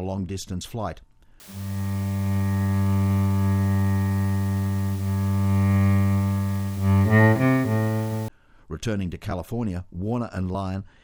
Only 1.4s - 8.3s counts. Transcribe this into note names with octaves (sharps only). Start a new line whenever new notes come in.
G2
G2
G2
A2
C3
A2